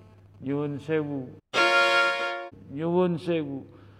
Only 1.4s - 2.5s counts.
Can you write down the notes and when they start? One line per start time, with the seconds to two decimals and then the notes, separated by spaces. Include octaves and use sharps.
1.54 F4 A#4 C#5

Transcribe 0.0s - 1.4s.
Nyuwun sewu,